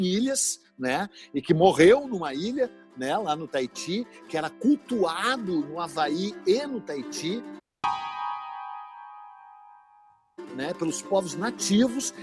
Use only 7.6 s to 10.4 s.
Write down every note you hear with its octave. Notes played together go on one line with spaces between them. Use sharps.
G5 G#5 A#5 B5 C#6 D#6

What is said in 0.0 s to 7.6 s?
ilhas, né? E que morreu numa ilha, né, lá no Tahiti, que era cultuado no Havaí e no Tahiti,